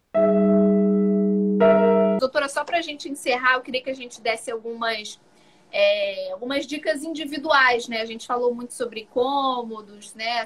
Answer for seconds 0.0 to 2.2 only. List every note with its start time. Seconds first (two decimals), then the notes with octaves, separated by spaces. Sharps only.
0.14 G3 D#4 G#4 E5
1.60 A#4 E5